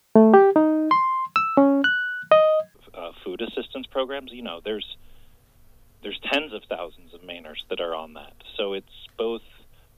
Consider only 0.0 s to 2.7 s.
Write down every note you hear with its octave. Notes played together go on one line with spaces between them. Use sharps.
A3
G4
D#4
C6
E6
C#4
F#6
D#5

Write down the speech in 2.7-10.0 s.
uh, food assistance programs, you know, there's there's tens of thousands of Mainers that are on that. So it's both